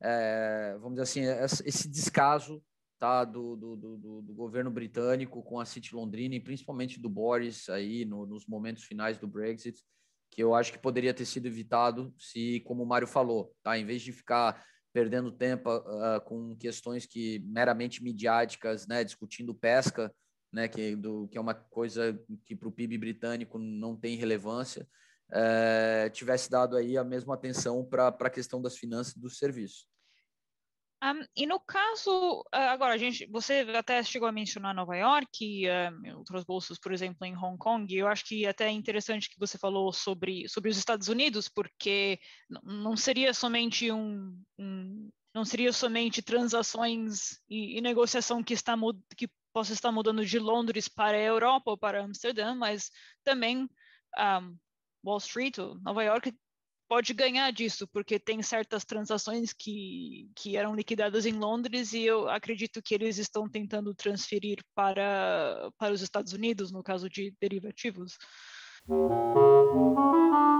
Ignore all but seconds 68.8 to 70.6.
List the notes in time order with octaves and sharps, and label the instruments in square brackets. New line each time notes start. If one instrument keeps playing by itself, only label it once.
[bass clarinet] D#2
A#2
C#3
F2
C#4
E4
D4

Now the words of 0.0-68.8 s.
é, vamos dizer assim, esse descaso tá, do, do, do, do, governo britânico com a City Londrina e principalmente do Boris aí no, nos momentos finais do Brexit, que eu acho que poderia ter sido evitado se, como o Mário falou, tá, em vez de ficar perdendo tempo uh, com questões que meramente midiáticas, né, discutindo pesca, né, que, do, que é uma coisa que para o PIB britânico não tem relevância, uh, tivesse dado aí a mesma atenção para a questão das finanças e dos serviços. Um, e no caso, ah, agora, a gente, você até chegou a mencionar Nova York, um, outras bolsas, por exemplo, em Hong Kong, eu acho que até é interessante que você falou sobre, sobre os Estados Unidos, porque não seria somente um, um não seria somente transações e, e negociação que está que possa estar mudando de Londres para a Europa ou para Amsterdã, mas também um, Wall Street, Nova York, pode ganhar disso, porque tem certas transações que, que eram liquidadas em Londres e eu acredito que eles estão tentando transferir para, para os Estados Unidos, no caso de derivativos.